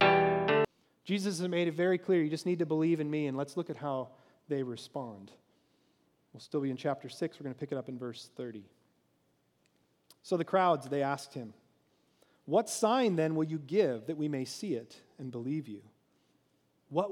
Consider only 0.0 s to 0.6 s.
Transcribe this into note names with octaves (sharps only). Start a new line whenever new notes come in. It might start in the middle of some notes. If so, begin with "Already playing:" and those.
E2 B2 G3 G4
D3 A3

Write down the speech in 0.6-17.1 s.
Jesus has made it very clear you just need to believe in me, and let's look at how they respond. We'll still be in chapter 6. We're going to pick it up in verse 30. So the crowds, they asked him, What sign then will you give that we may see it and believe you? What